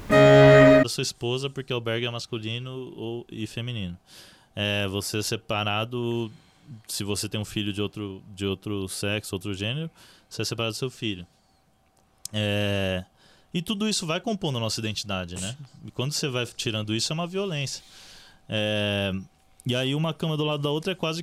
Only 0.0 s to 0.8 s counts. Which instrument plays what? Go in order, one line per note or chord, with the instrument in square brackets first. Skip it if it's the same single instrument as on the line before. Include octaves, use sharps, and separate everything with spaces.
[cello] C#3 [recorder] D#5